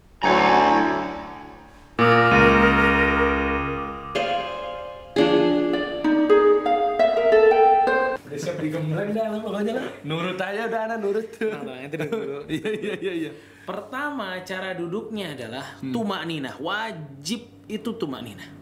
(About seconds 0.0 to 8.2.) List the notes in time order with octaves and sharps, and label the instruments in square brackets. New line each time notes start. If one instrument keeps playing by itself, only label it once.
[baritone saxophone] D2 [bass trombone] F#3 [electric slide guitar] E4 A#5 [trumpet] G#5
[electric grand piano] A#2 [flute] A#4 [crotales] D6 D#6
[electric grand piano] C#2 [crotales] D#7
[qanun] C5 D5 F5 G#5
F3 D4 G#4
[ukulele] D5
D#4
G#4
F5
E5
A#4
A4
G5
C5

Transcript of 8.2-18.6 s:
Udah siap digembleng dah lah pokoknya lah. Nurut aja udah Anda nurut. Tenang, tenang. Duduk dulu. Iya iya iya iya. Pertama, cara duduknya adalah tumak ninah. Wajib itu tumak ninah.